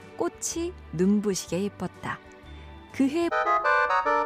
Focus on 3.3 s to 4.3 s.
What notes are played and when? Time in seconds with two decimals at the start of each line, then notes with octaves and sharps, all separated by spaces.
3.31 A4 B4 D#5 G5
3.45 F4 G#4 E5
3.64 B4 C5 D5 A5
3.89 C#5 F#5 A#5 D#6 E6
4.05 D4 A4 A#4 D5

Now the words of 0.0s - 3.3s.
꽃이 눈부시게 예뻤다. 그해